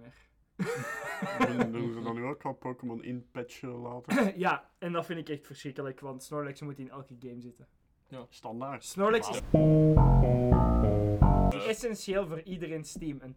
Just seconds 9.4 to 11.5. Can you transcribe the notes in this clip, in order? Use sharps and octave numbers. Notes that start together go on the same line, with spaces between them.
D#3
F1
B2
A#1
G#2
F#1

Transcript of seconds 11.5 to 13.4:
Ja. essentieel voor iedereen's team. Een